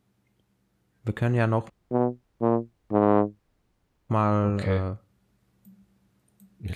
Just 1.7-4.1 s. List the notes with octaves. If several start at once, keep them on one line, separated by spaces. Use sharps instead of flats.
B2
A#2
G#2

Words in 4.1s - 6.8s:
mal okay. äh, ich